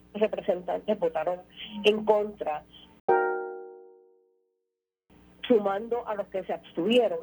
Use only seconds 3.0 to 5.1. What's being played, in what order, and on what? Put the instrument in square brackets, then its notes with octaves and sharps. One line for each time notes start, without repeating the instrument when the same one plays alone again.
[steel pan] F#4 A#4 D5 F5 G5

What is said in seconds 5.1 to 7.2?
sumando a los que se abstuvieron.